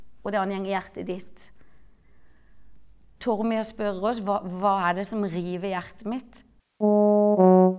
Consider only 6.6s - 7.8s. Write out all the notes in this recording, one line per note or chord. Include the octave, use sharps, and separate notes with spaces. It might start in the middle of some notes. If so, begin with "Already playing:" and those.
G#3
F#3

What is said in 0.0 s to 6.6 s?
og det angjenger hjertet ditt. Tør vi å spørre oss hva, hva er det som river hjertet mitt?